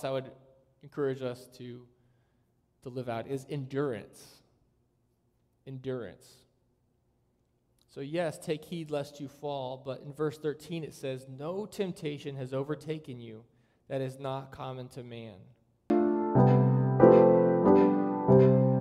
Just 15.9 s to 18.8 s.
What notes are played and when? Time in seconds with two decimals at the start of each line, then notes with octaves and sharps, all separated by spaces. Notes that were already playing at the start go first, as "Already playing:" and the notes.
Already playing: A3 D4 F4 A4
16.35 C3 G3 B3
17.00 F3 A3 C4 G4 B4
17.64 G3 B3 D4 G4 B4
18.28 C3 G3 C4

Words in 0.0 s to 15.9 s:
I would encourage us to, to live out is endurance. Endurance. So, yes, take heed lest you fall, but in verse 13 it says, No temptation has overtaken you that is not common to man.